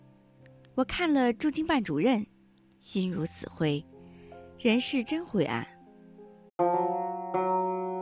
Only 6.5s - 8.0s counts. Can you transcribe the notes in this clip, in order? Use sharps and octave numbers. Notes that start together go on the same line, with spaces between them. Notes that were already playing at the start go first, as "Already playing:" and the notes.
F3
F#3
F#3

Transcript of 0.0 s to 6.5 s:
我看了驻京办主任，心如死灰，人世真灰暗。